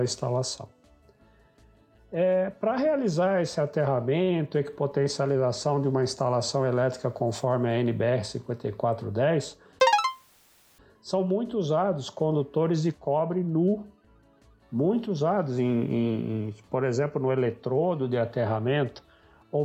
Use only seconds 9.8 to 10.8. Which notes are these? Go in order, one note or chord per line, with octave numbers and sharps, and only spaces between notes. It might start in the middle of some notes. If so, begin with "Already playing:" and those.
C5
A#5
G#5
E6
C6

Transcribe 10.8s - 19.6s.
são muito usados condutores de cobre nu, muito usados, em, em, em por exemplo, no eletrodo de aterramento, ou